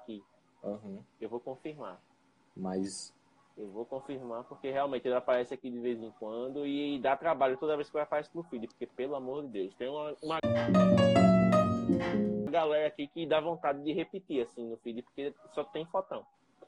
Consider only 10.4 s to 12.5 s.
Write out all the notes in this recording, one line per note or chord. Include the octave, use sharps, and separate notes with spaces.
A#2 D5
F#3
D#5
D5
A#2
C#5
F#3 E5
A#3
D#5
A#2
F3
G#3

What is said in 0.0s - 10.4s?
aqui. Uhum. Eu vou confirmar. Mas. Eu vou confirmar, porque realmente ele aparece aqui de vez em quando e dá trabalho toda vez que ele aparece no feed, porque pelo amor de Deus, tem uma, uma